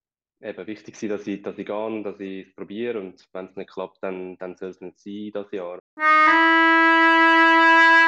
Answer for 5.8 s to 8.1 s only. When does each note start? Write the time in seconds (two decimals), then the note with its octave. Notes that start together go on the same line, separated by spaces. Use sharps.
6.00 D#4
6.27 E4